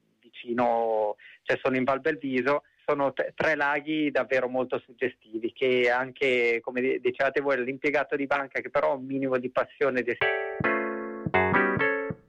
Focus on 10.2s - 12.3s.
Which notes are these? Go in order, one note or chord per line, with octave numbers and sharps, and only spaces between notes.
G4 A4 C#5 D5 E5 F#5
A3 C#4 F4 B4 C5 E5
F#2 F#4 G#4 A5
G3 B3 C#4 D#4 F#4 G4
C#4 A4 C5 C#5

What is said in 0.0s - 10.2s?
vicino, cioè sono in Val Belviso, sono t- tre laghi davvero molto suggestivi che anche, come dicevate voi, l'impiegato di banca che però ha un minimo di passione e di